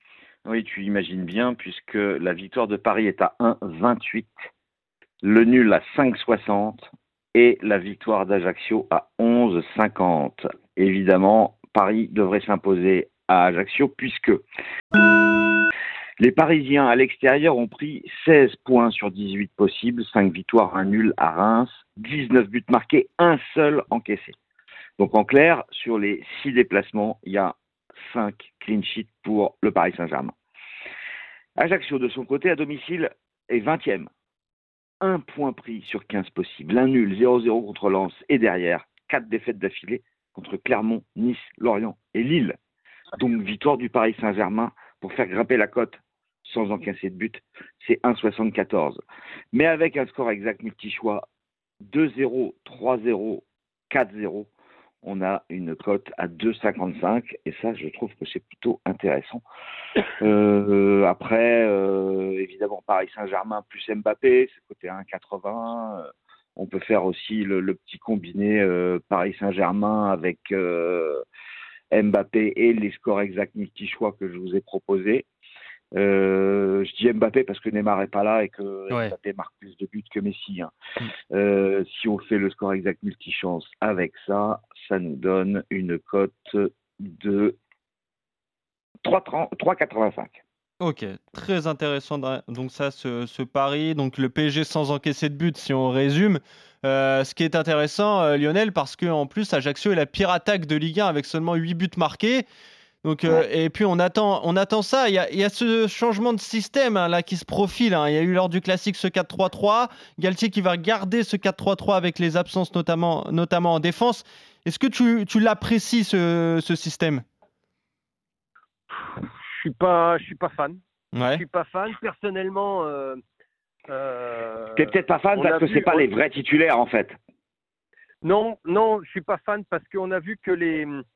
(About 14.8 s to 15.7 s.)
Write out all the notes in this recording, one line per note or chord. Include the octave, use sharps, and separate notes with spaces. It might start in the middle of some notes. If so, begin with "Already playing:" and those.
G#3 E4 F#6 E7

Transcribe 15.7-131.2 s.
les Parisiens à l'extérieur ont pris 16 points sur 18 possibles, 5 victoires, un nul à Reims, 19 buts marqués, un seul encaissé. Donc en clair, sur les 6 déplacements, il y a 5 clean sheets pour le Paris Saint-Germain. Ajaccio, de son côté, à domicile, est 20e. Un point pris sur 15 possibles. Un nul, 0-0 contre Lens et derrière, 4 défaites d'affilée contre Clermont, Nice, Lorient et Lille. Donc victoire du Paris Saint-Germain pour faire grimper la cote sans encaisser de but, c'est 1,74. Mais avec un score exact multi-choix 2-0, 3-0, 4-0, on a une cote à 2,55 et ça, je trouve que c'est plutôt intéressant. Euh, après, euh, évidemment, Paris Saint-Germain plus Mbappé, c'est côté 1,80. Euh, on peut faire aussi le, le petit combiné euh, Paris Saint-Germain avec euh, Mbappé et les scores exacts multi-choix que je vous ai proposés. Euh, je dis Mbappé parce que Neymar est pas là et que Ouais. Mbappé marque plus de buts que Messi. hein. Mm. Euh, si on fait le score exact multichance avec ça, ça nous donne une cote de 3,30 3,85. Ok, très intéressant. Donc ça, ce, ce pari, donc le PSG sans encaisser de but, si on résume. Euh, ce qui est intéressant, euh, Lionel, parce que en plus, Ajaccio est la pire attaque de Ligue 1 avec seulement 8 buts marqués. Donc, euh, et puis on attend, on attend ça. Il y a, il y a ce changement de système hein, là qui se profile. hein. Il y a eu lors du classique ce 4-3-3. Galtier qui va garder ce 4-3-3 avec les absences notamment, notamment en défense. Est-ce que tu, tu l'apprécies ce, ce système? Je suis pas, je suis pas fan. Je Ouais. suis pas fan. Personnellement, euh, euh, T'es peut-être pas fan parce que c'est pas on- les vrais titulaires en fait. non, non, je suis pas fan parce qu'on a vu que les